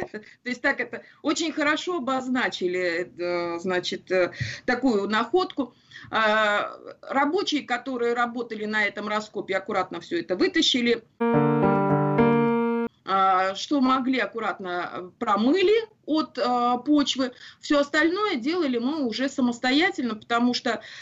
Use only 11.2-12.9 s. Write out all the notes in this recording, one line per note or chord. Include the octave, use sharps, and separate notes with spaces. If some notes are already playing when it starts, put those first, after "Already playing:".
Already playing: A#3
D3
G3
D3
A#3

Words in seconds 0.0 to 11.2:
То есть так это очень хорошо обозначили, э, значит, э, такую находку. А, рабочие, которые работали на этом раскопе, аккуратно все это вытащили,